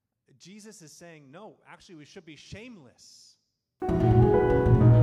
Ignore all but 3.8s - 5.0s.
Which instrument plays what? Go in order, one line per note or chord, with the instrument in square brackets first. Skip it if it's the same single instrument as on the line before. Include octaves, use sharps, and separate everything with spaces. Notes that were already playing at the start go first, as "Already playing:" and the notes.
[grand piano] F#4
[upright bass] E3 [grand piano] E4
[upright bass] A#2
[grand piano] F#4
[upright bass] A#2
[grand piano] G#4
[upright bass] C#3
[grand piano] B4
[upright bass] C#3
A#2
B2
[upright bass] A#2 [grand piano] D#4